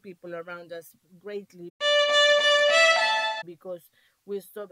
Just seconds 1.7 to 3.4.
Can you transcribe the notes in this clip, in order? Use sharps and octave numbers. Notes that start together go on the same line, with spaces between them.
D5
D5
D5
E5
A5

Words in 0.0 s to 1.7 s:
people around us greatly